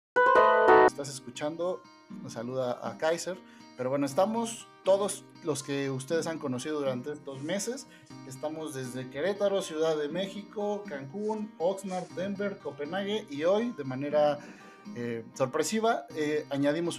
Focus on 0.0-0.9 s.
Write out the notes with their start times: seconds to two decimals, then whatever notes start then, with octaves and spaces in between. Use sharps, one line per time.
0.16 B4
0.26 C5
0.35 A3 B4 D#5
0.68 D#4 F#4 A4